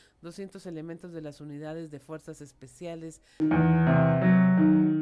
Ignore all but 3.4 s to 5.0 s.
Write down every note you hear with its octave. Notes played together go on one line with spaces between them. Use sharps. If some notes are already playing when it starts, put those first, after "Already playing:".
Already playing: D#3
E2
C3
F#3
D#3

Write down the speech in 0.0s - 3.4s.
200 elementos de las unidades de fuerzas especiales